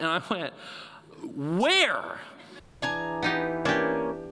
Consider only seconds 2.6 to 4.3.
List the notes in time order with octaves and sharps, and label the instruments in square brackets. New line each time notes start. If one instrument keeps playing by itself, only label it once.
[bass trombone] E3 [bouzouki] D4 G#4 A#5
[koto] B3 D#4 G4
[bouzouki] A#3 C#4 [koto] D4 G4